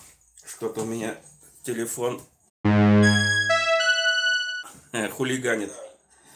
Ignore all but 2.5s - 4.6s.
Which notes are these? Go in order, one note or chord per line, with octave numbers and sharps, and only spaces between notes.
G#2
G#6
E5
F#6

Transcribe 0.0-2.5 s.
Что-то у меня телефон